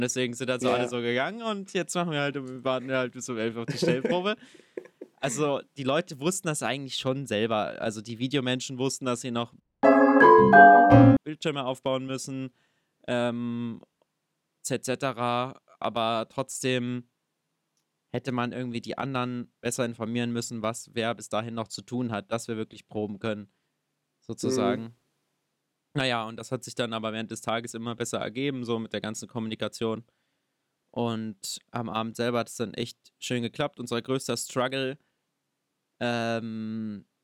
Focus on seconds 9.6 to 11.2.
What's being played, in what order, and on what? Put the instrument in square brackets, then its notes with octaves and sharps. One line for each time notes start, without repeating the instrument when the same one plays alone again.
[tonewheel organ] C4 C#4 G#4 [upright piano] E5 G#5
[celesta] F4 A4 G#6 [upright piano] B4 B5 C6
[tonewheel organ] C3 [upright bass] G3
[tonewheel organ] B3 D4 [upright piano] G#4 G#5 [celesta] F5 G6
[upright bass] A1 A#2 [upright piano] C4 C#4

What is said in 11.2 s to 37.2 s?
Bildschirme aufbauen müssen, ähm, etc. Aber trotzdem hätte man irgendwie die anderen besser informieren müssen, was wer bis dahin noch zu tun hat, dass wir wirklich proben können, sozusagen. Mhm. Naja, und das hat sich dann aber während des Tages immer besser ergeben, so mit der ganzen Kommunikation. Und am Abend selber hat es dann echt schön geklappt. Unser größter Struggle, ähm,